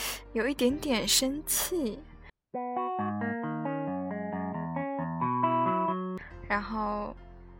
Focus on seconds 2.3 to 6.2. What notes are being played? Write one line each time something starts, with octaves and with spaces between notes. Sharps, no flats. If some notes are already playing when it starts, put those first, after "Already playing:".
B3
F#4
G#2
A#3
D#3
C#4
F#2
G#3
F#2
E2
C#4
E2
B2
E4
F#3
F#3